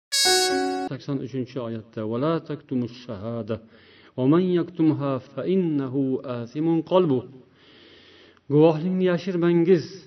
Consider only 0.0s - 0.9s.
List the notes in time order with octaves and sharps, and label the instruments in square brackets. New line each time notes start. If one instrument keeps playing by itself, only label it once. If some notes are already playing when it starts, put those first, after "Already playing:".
[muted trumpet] C#5
[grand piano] F#4
C#4